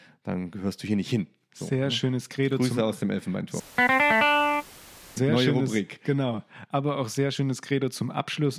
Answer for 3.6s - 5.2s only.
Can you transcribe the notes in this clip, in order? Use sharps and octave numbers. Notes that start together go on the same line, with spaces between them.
B3
C4
D4
A3
D4